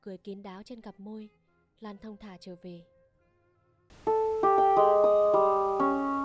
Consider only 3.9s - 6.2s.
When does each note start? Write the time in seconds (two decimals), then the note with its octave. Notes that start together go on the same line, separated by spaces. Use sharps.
4.07 A4
4.43 G4
4.58 G5
4.77 G#3
5.04 D#6
5.34 G3
5.80 C#4